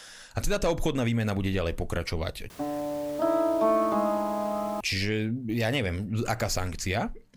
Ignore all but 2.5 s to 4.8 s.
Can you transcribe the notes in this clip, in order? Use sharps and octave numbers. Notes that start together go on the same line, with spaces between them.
D3
D#4 E4
A3
G#3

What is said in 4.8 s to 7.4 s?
Čiže ja neviem, aká sankcia.